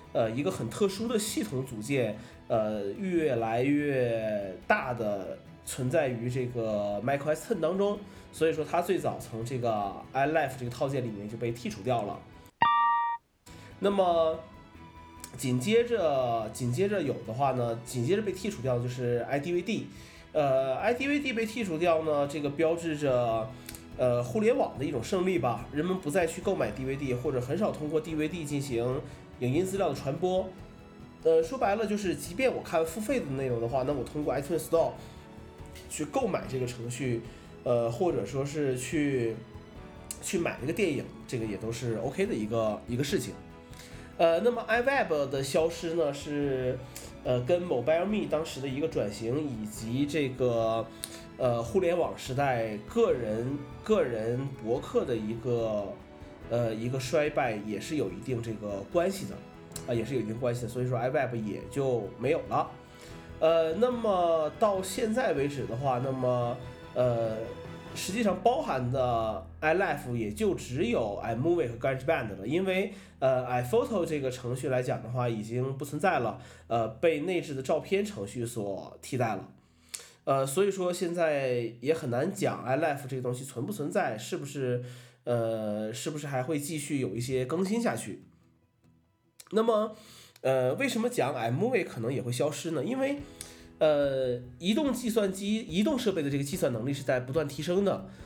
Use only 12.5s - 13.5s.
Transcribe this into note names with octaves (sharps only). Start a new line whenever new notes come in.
A#5 D6